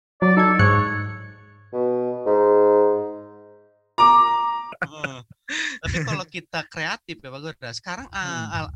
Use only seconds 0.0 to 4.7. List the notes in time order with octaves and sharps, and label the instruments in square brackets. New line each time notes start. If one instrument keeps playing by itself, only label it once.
[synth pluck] F#3 [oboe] D5
[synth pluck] D#4 G#6 [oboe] A4
[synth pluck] G#2 F#6 C#7 [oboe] C#5
[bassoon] B2
G#2
[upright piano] A#5 D6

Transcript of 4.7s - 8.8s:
Uh. Tapi kalau kita kreatif ya Bagor, sekarang uh, hmm.